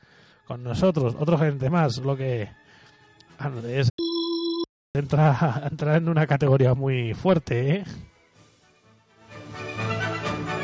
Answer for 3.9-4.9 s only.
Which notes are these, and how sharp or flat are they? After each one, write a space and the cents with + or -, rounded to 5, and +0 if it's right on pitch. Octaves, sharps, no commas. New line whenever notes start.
E4 +35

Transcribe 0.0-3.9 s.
Con nosotros, otro gerente más, lo que Andrés